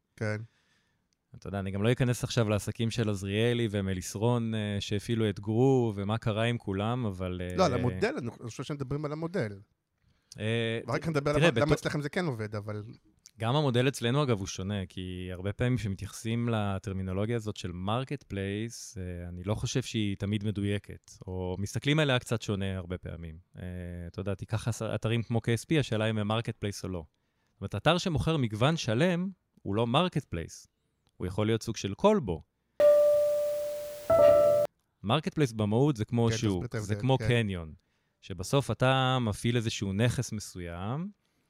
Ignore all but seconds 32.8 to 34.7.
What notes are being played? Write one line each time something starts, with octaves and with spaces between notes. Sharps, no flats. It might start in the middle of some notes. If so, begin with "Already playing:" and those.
Already playing: D5
E5
D5
E5